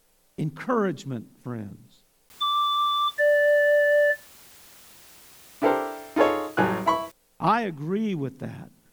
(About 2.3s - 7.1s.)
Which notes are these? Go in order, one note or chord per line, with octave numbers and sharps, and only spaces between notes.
D6
D5
D4 E4 G4 A4 A#4 C5
D#4 F4 G#4 A4 C#5
A1 A2 F#3 G3 G#5 F#6
E4 B5 C#6